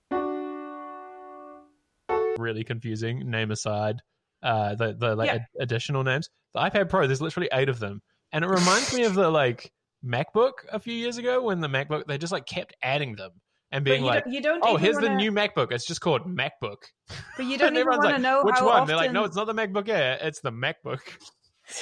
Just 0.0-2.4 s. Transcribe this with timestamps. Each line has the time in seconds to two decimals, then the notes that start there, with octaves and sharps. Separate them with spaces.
0.11 D4 F#4
2.09 F#4 A4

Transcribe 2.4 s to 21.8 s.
really confusing. Name aside, uh, the the like Yeah. ad- additional names, the iPad Pro, there's literally eight of them, and it reminds me of the like MacBook a few years ago when the MacBook they just like kept adding them and being you, like. don't, you don't. Oh, here's the wanna- new MacBook. It's just called MacBook. But you don't even want to like, know which one? often. They're like, no, it's not the MacBook Air. It's the MacBook.